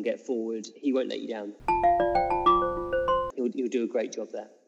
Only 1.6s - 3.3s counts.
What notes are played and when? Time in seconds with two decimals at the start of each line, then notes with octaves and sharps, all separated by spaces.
1.68 F4 A5
1.84 F4 F5
2.00 F4 D5
2.15 C5 G5
2.30 F4 A5
2.46 F4 D6
2.62 C5
2.77 F4
2.93 C5
3.08 C5 C6